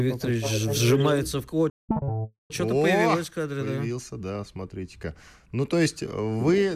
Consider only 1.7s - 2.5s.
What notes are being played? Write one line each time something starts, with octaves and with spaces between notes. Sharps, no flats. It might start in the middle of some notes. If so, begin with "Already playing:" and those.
A3
D#3
C#3
A2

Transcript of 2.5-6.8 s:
что-то появилось в кадре, да. Появился, да, смотрите-ка. Ну, то есть вы